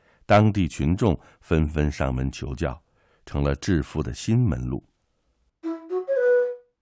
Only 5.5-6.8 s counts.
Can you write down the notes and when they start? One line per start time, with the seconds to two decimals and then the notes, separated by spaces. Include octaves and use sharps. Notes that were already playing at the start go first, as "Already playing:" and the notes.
5.64 E4
5.90 F#4
6.08 C#5
6.17 B4